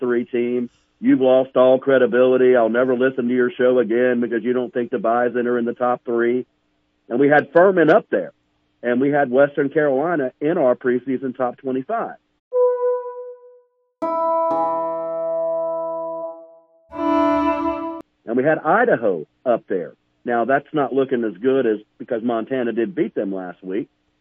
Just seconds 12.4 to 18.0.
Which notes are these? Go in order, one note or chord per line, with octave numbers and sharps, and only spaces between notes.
B4
E4
E3
D4 E4